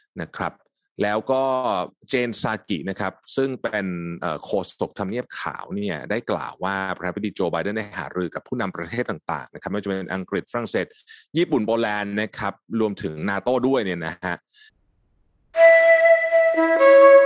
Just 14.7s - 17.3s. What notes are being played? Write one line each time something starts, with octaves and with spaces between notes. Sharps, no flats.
E5
E5
E4
C#5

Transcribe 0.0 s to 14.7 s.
นะครับแล้วก็เจนซากินะครับ ซึ่งเป็นโฆษกทำเนียบขาวเนี่ยได้กล่าวว่าประธานาธิบดีโจไบเดนได้หารือกับผู้นำประเทศต่างๆนะครับไม่ว่าจะเป็นอังกฤษฝรั่งเศสญี่ปุ่นโปแลนด์นะครับ รวมถึงนาโต้ด้วยเนี่ยนะฮะ